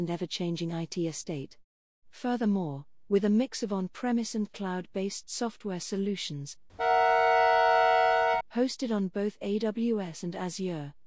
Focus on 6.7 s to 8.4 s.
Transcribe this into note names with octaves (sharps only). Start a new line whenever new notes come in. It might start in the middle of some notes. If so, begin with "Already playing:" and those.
A#4 E5 F#5